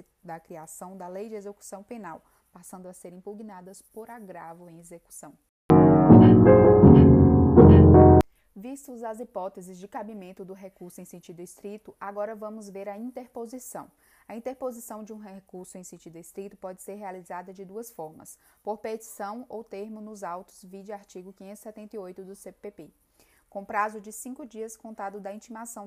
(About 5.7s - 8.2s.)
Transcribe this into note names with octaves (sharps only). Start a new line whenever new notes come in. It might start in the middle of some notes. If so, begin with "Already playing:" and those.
Already playing: F#1 F#2 D#3 F#4 A#4
A#1 G#2 F#3
G#4 C5
G#4 C5
F1 D#2 C#3 F#3
F1 F2 D#3 G#3 F#4 A#4
D#4 F#4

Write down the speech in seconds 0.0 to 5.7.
da criação da Lei de Execução Penal, passando a ser impugnadas por agravo em execução.